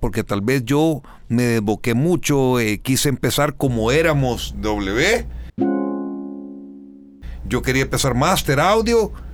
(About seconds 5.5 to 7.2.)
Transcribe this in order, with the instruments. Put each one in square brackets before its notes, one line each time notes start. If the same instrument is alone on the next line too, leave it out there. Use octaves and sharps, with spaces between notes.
[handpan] G#3 C4 C#4 F4 F#5